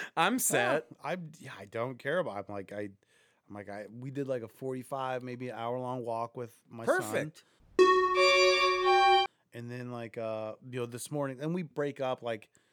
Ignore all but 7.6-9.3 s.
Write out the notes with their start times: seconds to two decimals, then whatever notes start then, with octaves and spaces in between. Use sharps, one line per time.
7.79 F#4
8.16 C#5 D6
8.84 G5